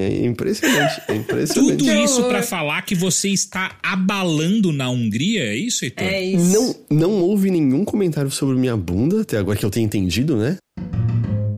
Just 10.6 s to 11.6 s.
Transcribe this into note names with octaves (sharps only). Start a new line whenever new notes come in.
E3
A#2
A#2
G#2